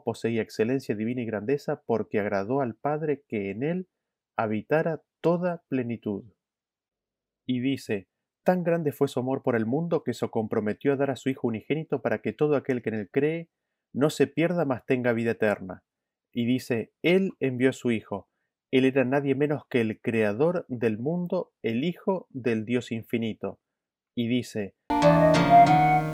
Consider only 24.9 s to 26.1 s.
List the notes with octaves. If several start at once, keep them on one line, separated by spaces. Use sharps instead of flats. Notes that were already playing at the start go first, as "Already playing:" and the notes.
Already playing: A#3 D4
E2 D5
D#5
C#3 F3 A#3
F5
D#3 F#5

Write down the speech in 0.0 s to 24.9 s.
poseía excelencia divina y grandeza porque agradó al Padre que en él habitara toda plenitud. Y dice, tan grande fue su amor por el mundo que se comprometió a dar a su Hijo unigénito para que todo aquel que en él cree no se pierda mas tenga vida eterna. Y dice, Él envió a su Hijo, él era nadie menos que el Creador del mundo, el Hijo del Dios infinito. Y dice,